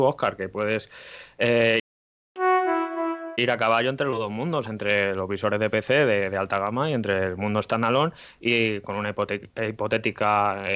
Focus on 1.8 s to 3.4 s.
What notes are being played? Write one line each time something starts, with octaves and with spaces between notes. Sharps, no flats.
F#4
E4
E4